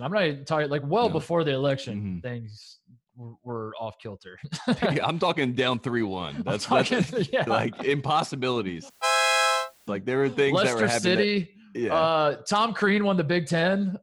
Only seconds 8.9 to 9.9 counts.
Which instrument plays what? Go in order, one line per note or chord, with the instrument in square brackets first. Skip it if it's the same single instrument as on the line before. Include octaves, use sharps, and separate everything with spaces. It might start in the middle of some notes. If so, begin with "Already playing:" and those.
[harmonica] C5 E5 G#5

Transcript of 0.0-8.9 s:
I'm not even talking like well before the election, Mhm. things were, were off kilter. Yeah, I'm talking down three one. That's, I'm that's yeah. like impossibilities.